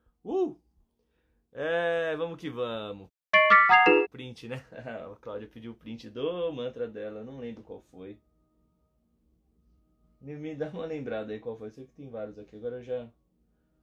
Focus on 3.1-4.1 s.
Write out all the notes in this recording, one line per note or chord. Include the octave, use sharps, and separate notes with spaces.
D#5 C#6 A6 C7 D7 F#7
D6 F6 A6 B6 C#7
F#5 A#5 D#6 G#6 C7 F7
D#4 F4 G#4 B4 E7 F7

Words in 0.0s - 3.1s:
Uh! É, vamos que vamos.